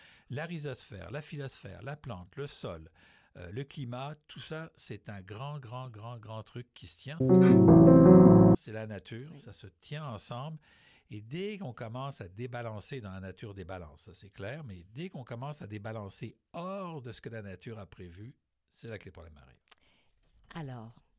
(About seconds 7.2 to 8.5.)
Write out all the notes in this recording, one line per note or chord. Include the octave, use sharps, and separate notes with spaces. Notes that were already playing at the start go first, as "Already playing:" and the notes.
Already playing: C3
F#3
A2
A1
C4
F#3
A2